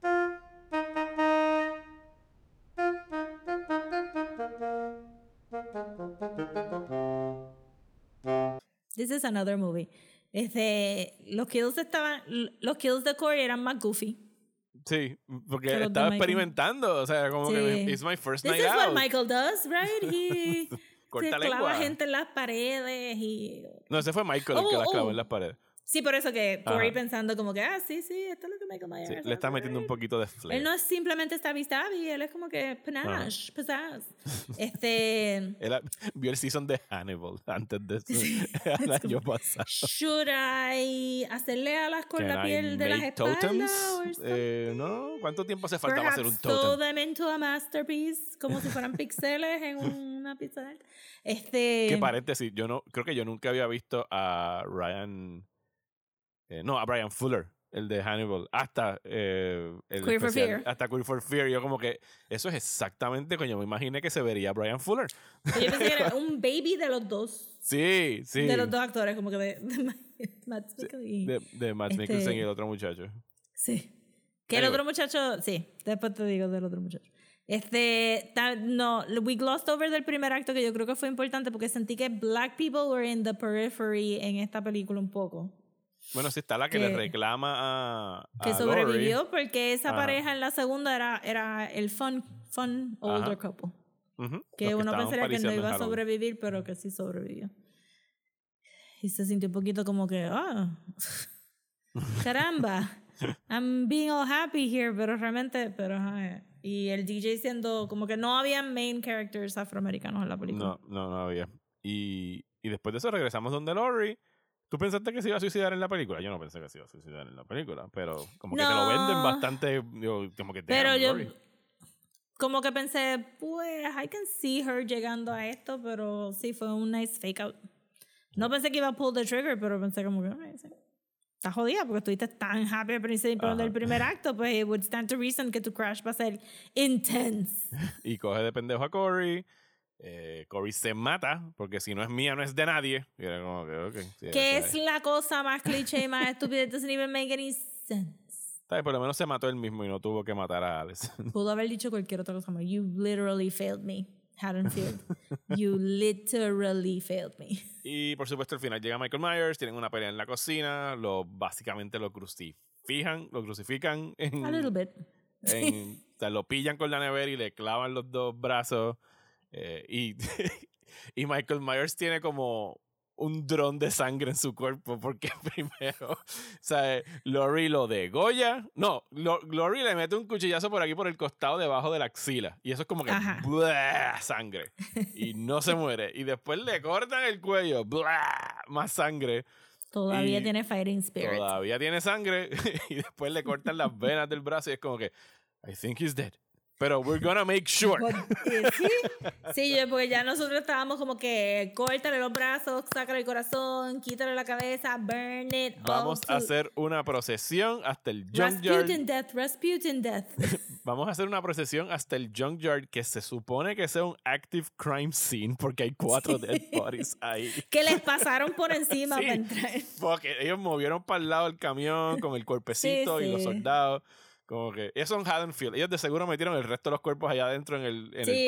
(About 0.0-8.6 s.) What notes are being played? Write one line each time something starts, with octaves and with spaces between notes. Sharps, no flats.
F4
D#4
D#4
D#4
F4
D#4
F4
D#4
F4
D#4
A#3
A#3
A#3
G#3
F3
G#3
D#3
G#3
F3
C3
C3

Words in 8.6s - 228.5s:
This is another movie. Este, los kills estaban. Los kills de Corey eran más goofy. Sí, porque estaba experimentando. O sea, como Sí. que it's my first This night is out. what Michael does, right? He se clava gente en las paredes y. No, ese fue Michael el que Oh, la clavó oh. en las paredes. Sí, por eso que Corey Ajá. pensando como que, ah, sí, sí, esto es lo que Michael Myers Sí, le está metiendo un poquito de flair. Él no es simplemente stabby stabby, él es como que panache, pizzazz. Este. Él vio el season de Hannibal antes de eso, el año pasado. Should I hacerle alas con la Can I piel de las espaldas? Eh, no, ¿cuánto tiempo hace falta para hacer un Perhaps throw totem? them into a masterpiece, como si fueran pixeles en una pizza. Este. Que paréntesis, yo no, creo que yo nunca había visto a Ryan, eh, no, a Brian Fuller, el de Hannibal, hasta eh, el Queer for especial- Fear. hasta Queer for Fear. Yo como que eso es exactamente coño, me imaginé que se vería Brian Fuller. Yo pensé que era un baby de los dos. Sí, sí. De los dos actores, como que de, de Matt Mikkelsen y- De, de Matt Este- Mikkelsen y el otro muchacho. Sí. Que el otro muchacho, sí, después te digo del otro muchacho. Este, no, we glossed over del primer acto que yo creo que fue importante porque sentí que black people were in the periphery en esta película un poco. Bueno, sí está la que, Que- le reclama a, Que a sobrevivió Lori. porque esa Ajá. pareja en la segunda era, era el fun, fun older Ajá. couple. Ujú, Que los uno pensaría que no iba a sobrevivir, pero que sí sobrevivió. Y se sintió un poquito como que, ah, caramba, I'm being all happy here, pero realmente, pero ajá. Y el DJ siendo como que no había main characters afroamericanos en la película. No, no, no había. Y, y después de eso regresamos donde Lori. ¿Tú pensaste que se iba a suicidar en la película? Yo no pensé que se iba a suicidar en la película, pero como que te lo No. venden bastante, digo, como que Pero damn, yo como que pensé, pues, I can see her llegando a esto, pero sí, fue un nice fake out. No pensé que iba a pull the trigger, pero pensé como que, "Alright, sí". Está jodida porque estuviste tan happy al principio del primer acto, pues it would stand to reason que tu crash va a ser intense. Y coge de pendejo a Corey. Eh, Corey se mata, porque si no es mía, no es de nadie. Y era como que, ok. sí, Que es la cosa más cliché y más estúpida. It doesn't even make any sense. Está bien, Por lo menos se mató él mismo y no tuvo que matar a Alex. Pudo haber dicho cualquier otra cosa you literally failed me, Haddonfield. you literally failed me. y por supuesto, al final llega Michael Myers, tienen una pelea en la cocina, lo, básicamente lo crucifican, lo crucifican en, A little bit. en- o sea, lo pillan con la nevera y le clavan los dos brazos. Eh, y, y Michael Myers tiene como un dron de sangre en su cuerpo porque primero, o sea, Lori lo degolla. No, Lo- Lori le mete un cuchillazo por aquí por el costado debajo de la axila. Y eso es como que sangre. Y no se muere. Y después le cortan el cuello. Más sangre. Todavía Y tiene fighting spirit. Todavía tiene sangre. y después le cortan las venas del brazo y es como que, I think he's dead. Pero we're gonna make sure. Eh, sí, sí, porque ya nosotros estábamos como que córtale los brazos, sácale el corazón, quítale la cabeza, burn it. Vamos a hacer una procesión hasta el junkyard. Rasputin death, Rasputin death. Vamos a hacer una procesión hasta el junkyard que se supone que sea un active crime scene porque hay cuatro dead bodies ahí. que les pasaron por encima Sí. para entrar. Porque ellos movieron para el lado el camión con el cuerpecito Sí, y los sí. soldados. Como que ellos son Haddonfield. Ellos de seguro metieron el resto de los cuerpos allá adentro en el, en Sí,